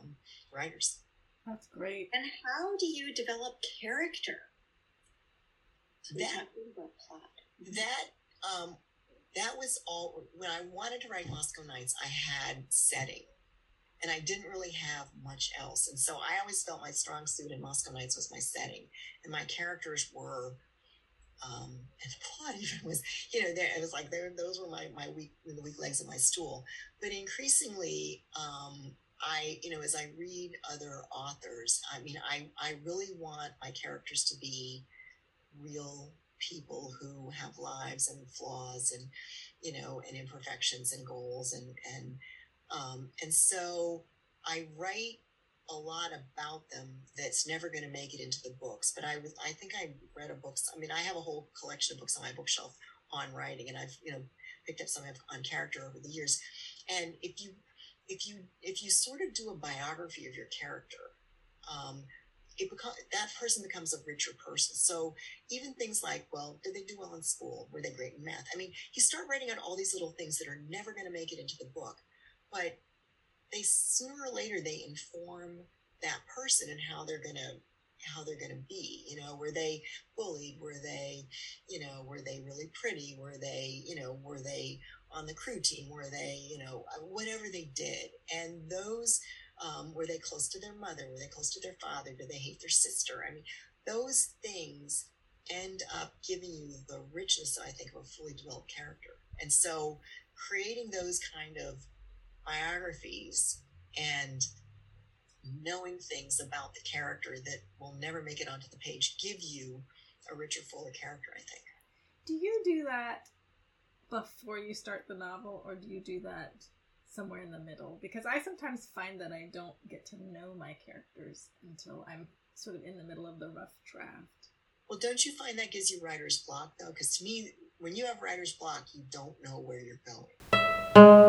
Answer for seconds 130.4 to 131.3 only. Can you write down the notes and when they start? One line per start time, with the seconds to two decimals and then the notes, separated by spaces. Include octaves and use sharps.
130.53 E5
130.95 G#3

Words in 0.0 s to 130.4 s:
um, writers that's great and how do you develop character so that that um, that was all when I wanted to write Moscow Nights, I had setting and I didn't really have much else. And so I always felt my strong suit in Moscow Nights was my setting. And my characters were um, and the plot even was, you know, there it was like there those were my my weak the weak legs of my stool. But increasingly, um, I you know as I read other authors, I mean, I I really want my characters to be real people who have lives and flaws and you know and imperfections and goals and and um, and so I write a lot about them that's never going to make it into the books. But I was I think I read a book. I mean, I have a whole collection of books on my bookshelf on writing, and I've you know picked up some on character over the years. And if you if you if you sort of do a biography of your character, um, it becomes that person becomes a richer person. So even things like, well, did they do well in school? Were they great in math? I mean, you start writing out all these little things that are never going to make it into the book, but they sooner or later they inform that person and how they're going to how they're going to be you know were they bullied were they you know were they really pretty were they you know were they on the crew team were they you know whatever they did and those um, were they close to their mother? Were they close to their father? Did they hate their sister? I mean, those things end up giving you the richness, I think, of a fully developed character. And so creating those kind of biographies and knowing things about the character that will never make it onto the page give you a richer, fuller character, I think. Do you do that before you start the novel, or do you do that somewhere in the middle because I sometimes find that I don't get to know my characters until I'm sort of in the middle of the rough draft. Well, don't you find that gives you writer's block though? Because to me, when you have writer's block, you don't know where you're going.